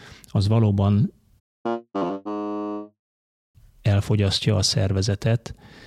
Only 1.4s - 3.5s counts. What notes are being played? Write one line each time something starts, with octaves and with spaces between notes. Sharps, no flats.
A#2
G2
F2
G2
G#2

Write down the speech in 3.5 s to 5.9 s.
elfogyasztja a szervezetet,